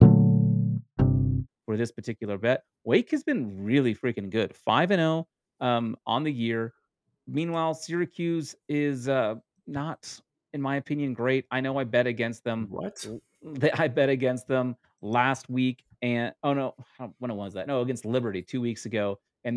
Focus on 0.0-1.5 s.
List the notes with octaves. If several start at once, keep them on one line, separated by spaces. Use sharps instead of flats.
A#2 D3 F#3 A3
G1 C3